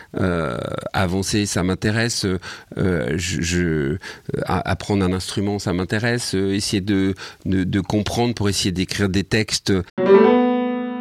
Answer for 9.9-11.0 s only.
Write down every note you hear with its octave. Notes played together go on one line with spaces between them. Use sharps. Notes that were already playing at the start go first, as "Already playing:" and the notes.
F#3
G3
A3
B3